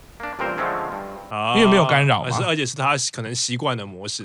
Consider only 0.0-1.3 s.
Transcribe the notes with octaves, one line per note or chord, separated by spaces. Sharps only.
A#3 D4
A1 G2 A#2 C4 A#4 C5
D3 F3 G#3 A3 C4 C#4
G2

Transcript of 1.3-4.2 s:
因为没有干扰，嘛是而且是他可能习惯的模式。